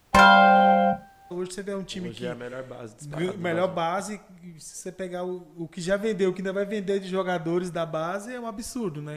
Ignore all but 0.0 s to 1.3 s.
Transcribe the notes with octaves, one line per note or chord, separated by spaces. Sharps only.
G3 C5 F5 G5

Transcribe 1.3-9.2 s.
Hoje você vê um time Hoje que é a melhor base. Melhor base, e se você pegar o, o que já vendeu, o que ainda vai vender de jogadores da base, é um absurdo, né?